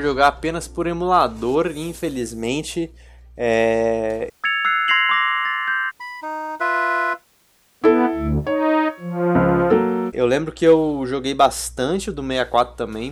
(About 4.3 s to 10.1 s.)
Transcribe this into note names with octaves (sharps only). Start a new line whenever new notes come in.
E6 G#6 A6 C#7 F7
E6 F#6 C7
C6 G#6 A#6 C7 F7 F#7
C6 D6 A#6
A6
G6
B5
D#4
F4 B4 E5
B3 E4 A4
D2
D#4 C#5
F3
C#2
F#3 A#3 A4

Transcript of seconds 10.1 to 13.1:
eu lembro que eu joguei bastante do 64 também,